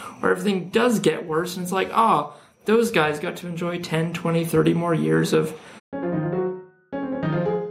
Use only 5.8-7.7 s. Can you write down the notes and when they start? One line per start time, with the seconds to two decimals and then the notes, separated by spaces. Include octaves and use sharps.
5.93 C#4
6.02 F3 F4
6.12 D#3 D#4
6.23 F3 F4
6.32 F#3 F#4
6.93 C#4
7.03 C4
7.12 C#4
7.23 D#3 D#4
7.32 F3 F4
7.46 G#3 G#4